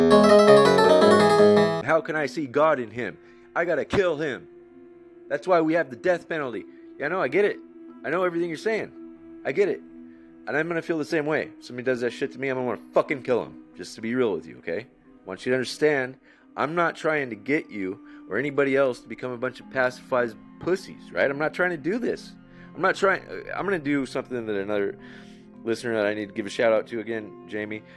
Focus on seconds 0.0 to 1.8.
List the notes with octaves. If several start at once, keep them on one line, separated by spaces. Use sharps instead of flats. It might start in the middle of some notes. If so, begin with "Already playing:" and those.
Already playing: E2
G#3 C#5
E5
G#3 D#5
E5
C#3 D#5
C#5
F#2 B4
A4
F#2
D#4
G#2 E4
F#4
E3 G#4
G#4
G#2
E3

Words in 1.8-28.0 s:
How can I see God in him? I gotta kill him. That's why we have the death penalty. Yeah, know, I get it. I know everything you're saying. I get it. And I'm gonna feel the same way. If somebody does that shit to me, I'm gonna wanna fucking kill him. Just to be real with you, okay? I want you to understand, I'm not trying to get you or anybody else to become a bunch of pacified pussies, right? I'm not trying to do this. I'm not trying. Uh, I'm gonna do something that another listener that I need to give a shout out to again, Jamie,